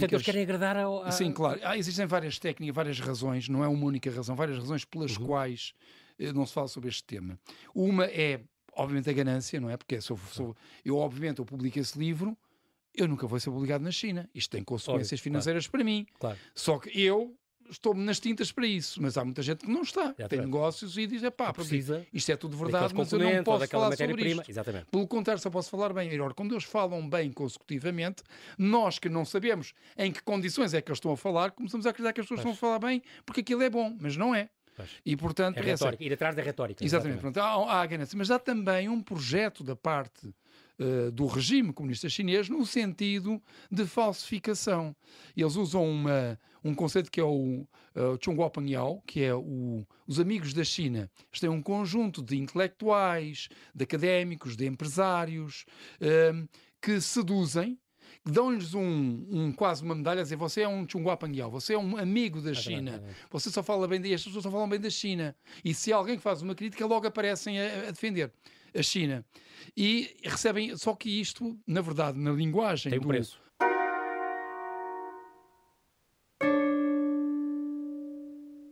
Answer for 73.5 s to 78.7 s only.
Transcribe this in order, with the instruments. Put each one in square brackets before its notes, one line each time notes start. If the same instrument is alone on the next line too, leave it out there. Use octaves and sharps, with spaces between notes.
[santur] D#4 F4 F#4 A#4
[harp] D4 C#5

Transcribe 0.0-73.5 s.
Portanto, eles querem agradar ao... A... Sim, claro. Ah, existem várias técnicas, várias razões, não é uma única razão, várias razões pelas uhum. quais eh, não se fala sobre este tema. Uma é obviamente a ganância, não é? Porque sou, sou, eu, obviamente, eu publico esse livro, eu nunca vou ser publicado na China. Isto tem consequências Óbvio, financeiras claro. para mim. Claro. Só que eu estou-me nas tintas para isso, mas há muita gente que não está. Exatamente. Tem negócios e diz, pá, precisa isto é tudo verdade, mas eu não posso falar sobre isto. Exatamente. Pelo contrário, só posso falar bem. Agora, quando eles falam bem consecutivamente, nós que não sabemos em que condições é que eles estão a falar, começamos a acreditar que as pessoas mas... estão a falar bem porque aquilo é bom, mas não é. E, portanto, é retórica, essa... ir atrás da retórica. Exatamente. exatamente. Há, há ganância, mas há também um projeto da parte uh, do regime comunista chinês no sentido de falsificação. Eles usam uma, um conceito que é o uh, Yao, que é o, os amigos da China. Eles têm um conjunto de intelectuais, de académicos, de empresários, uh, que seduzem dão-lhes um, um, quase uma medalha a dizer você é um Chunghua Pangyao, você é um amigo da China, você só fala bem, e as pessoas só falam bem da China. E se alguém faz uma crítica, logo aparecem a, a defender a China. E recebem, só que isto, na verdade, na linguagem Tem um do, preço.